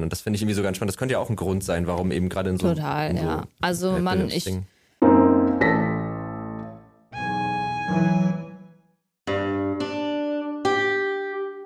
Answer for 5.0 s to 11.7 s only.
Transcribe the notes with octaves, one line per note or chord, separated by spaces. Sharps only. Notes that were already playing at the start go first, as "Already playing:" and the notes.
F#2 A#3 C4 D#4
A1 A4 A#6 B6
B1 E2 G#5
E3 F#3
G2
D4
G4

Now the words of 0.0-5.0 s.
Und das finde ich irgendwie so ganz spannend. Das könnte ja auch ein Grund sein, warum eben gerade in so. Total, in so ja. Also man, ich.